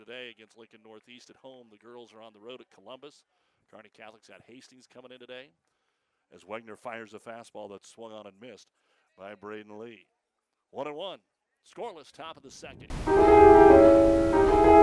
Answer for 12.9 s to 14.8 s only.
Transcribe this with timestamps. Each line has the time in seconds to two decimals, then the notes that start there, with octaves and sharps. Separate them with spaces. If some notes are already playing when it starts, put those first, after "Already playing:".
13.07 D#4 G4
13.17 E4 G#4
13.28 G#4
13.37 G4
13.46 E4
13.54 D#4 G4
13.70 C#4 E4
14.33 D#4 G4
14.48 E4 G#4
14.64 E4 G#4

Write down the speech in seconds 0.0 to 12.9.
today against Lincoln Northeast at home. The girls are on the road at Columbus. Kearney Catholics had Hastings coming in today as Wagner fires a fastball that's swung on and missed by Braden Lee. One and one. Scoreless, top of the second